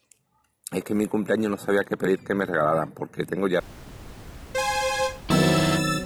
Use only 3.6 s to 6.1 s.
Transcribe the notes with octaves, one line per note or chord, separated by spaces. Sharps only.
C5 G#5
F2 D#3 F#3 B3 C4 E4 E6 A6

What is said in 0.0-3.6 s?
es que en mi cumpleaños no sabía qué pedir que me regalaran, porque tengo ya